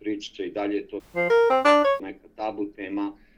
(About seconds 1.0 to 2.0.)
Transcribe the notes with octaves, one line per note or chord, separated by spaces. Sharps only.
F3
A#4
C4
D4
C#5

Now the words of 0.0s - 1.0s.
priča i dalje je to